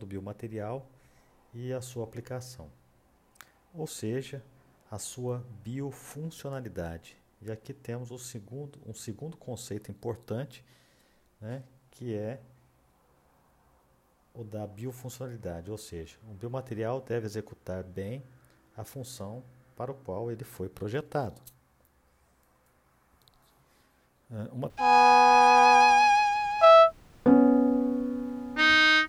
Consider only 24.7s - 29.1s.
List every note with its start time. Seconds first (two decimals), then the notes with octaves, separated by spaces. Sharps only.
24.81 B3 G#5
26.62 E5
27.26 B3 C#4
28.57 D#4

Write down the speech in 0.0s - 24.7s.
do biomaterial e a sua aplicação, ou seja, a sua biofuncionalidade. E aqui temos o segundo, um segundo conceito importante, né, que é o da biofuncionalidade, ou seja, um biomaterial deve executar bem a função para o qual ele foi projetado. Uma